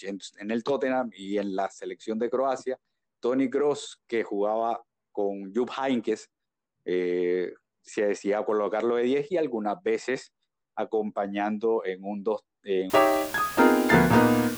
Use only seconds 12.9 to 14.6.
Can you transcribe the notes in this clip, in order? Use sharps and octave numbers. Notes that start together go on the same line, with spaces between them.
D#4 G4 C#5 D#5 E5 D6
D#6 G#6
B3 C4 D#4 F4 G#4 A#4
D2 F3 B3 A#4 A6 C7
A#2 A#3 B3 D#4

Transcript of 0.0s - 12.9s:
en, el Tottenham y en la selección de Croacia. Tony Cross, que jugaba con Jupp Heynckes, eh, se decía colocarlo de 10 y algunas veces acompañando en un, 2, en